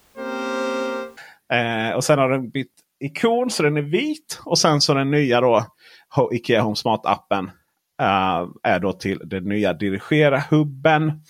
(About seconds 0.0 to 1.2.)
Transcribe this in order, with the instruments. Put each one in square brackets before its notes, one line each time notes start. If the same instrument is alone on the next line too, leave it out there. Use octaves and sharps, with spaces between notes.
[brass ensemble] A#3 C4 C#4 G4 A#4 C5